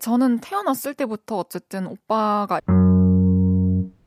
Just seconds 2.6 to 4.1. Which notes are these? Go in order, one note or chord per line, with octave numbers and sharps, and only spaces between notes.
F#2